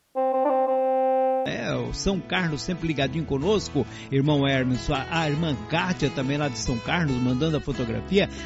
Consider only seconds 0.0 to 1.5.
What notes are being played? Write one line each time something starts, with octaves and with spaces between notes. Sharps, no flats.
C4
C4
D4
C4
C4